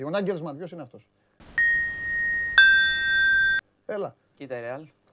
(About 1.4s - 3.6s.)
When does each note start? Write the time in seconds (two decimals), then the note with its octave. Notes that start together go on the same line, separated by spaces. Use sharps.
1.58 A#6
2.58 G6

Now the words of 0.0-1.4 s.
Ο Νάγκελσμαν, ποιος είναι αυτός;